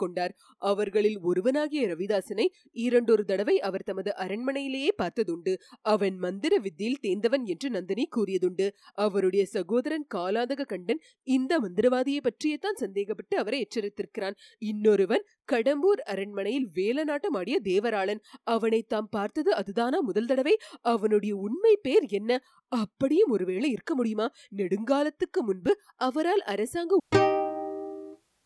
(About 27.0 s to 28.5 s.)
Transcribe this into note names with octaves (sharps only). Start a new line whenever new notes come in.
D#4 G4